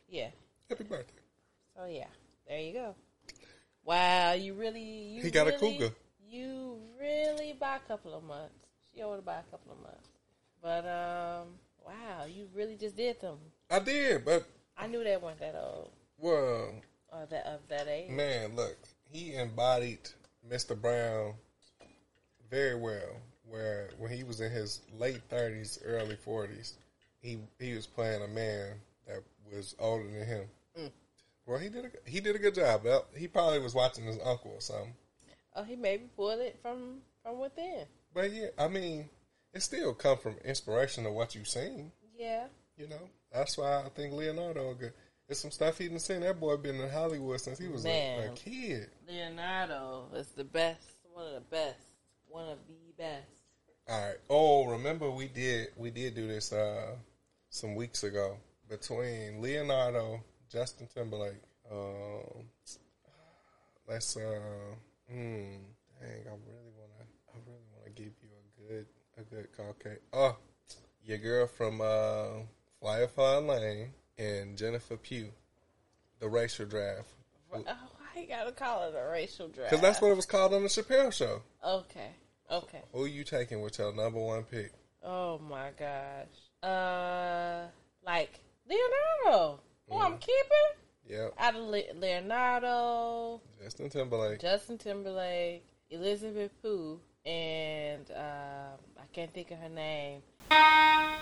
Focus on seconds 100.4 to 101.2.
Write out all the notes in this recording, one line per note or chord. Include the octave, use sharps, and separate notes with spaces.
D#4